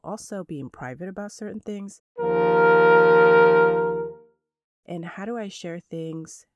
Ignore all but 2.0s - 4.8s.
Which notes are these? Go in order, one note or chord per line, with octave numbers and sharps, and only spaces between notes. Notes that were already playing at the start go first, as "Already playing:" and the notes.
D#2 F3 A#4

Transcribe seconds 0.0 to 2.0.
also being private about certain things?